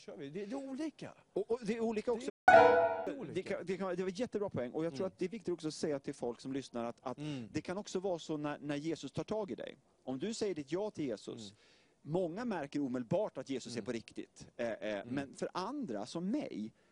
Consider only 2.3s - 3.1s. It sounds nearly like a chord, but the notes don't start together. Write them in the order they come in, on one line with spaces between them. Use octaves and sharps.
F#5 G#5 E5 A#4 B4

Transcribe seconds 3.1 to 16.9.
Det, olika. kan, det, kan, det var jättebra poäng. Och jag tror Mm. att det är viktigt också att säga till folk som lyssnar att, att Mm. det kan också vara så när, när Jesus tar tag i dig. Om du säger ditt ja till Jesus, Mm. många märker omedelbart att Jesus är på riktigt. Eh, eh, Mm. Men för andra, som mig,